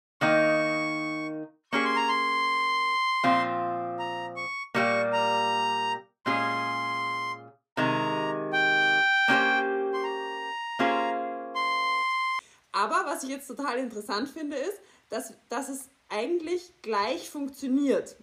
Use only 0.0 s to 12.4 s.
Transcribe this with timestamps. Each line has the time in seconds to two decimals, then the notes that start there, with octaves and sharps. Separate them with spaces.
0.21 D#3 A#3 D#4 C#6
1.72 A#3 C#4 G#4 C#6
1.85 C6
1.97 A#5
2.09 C6
3.23 A#2 F3 C4 F4
3.99 A#5
4.36 C#6
4.75 A#2 G3 A#3 C#6
5.13 A#5
6.26 A#2 G#3 C#4 G#4 C6
7.77 C3 D#3 G#3 A#5
8.53 G5
9.28 A#3 C#4 G4 C5
9.94 C6
10.04 A#5
10.79 A#3 C#4 F4 G#4 C5
11.55 C6